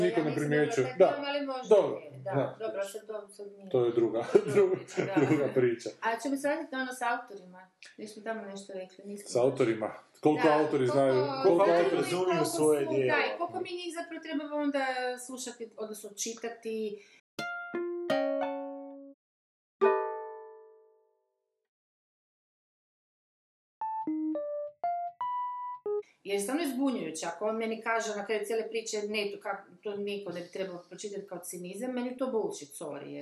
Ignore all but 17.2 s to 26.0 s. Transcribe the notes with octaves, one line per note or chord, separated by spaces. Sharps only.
F5
F4
C#4 D#5 G5
F#5 A5
G4 A4 B4 D#5
A5
D#4
D5
F5
B5
G#4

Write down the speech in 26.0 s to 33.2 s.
jer je stvarno izbunjujuće. Ako on meni kaže na kraju cijele priče, ne, to, kak, to niko ne bi trebao pročitati kao cinizam, meni je to bullshit, sorry.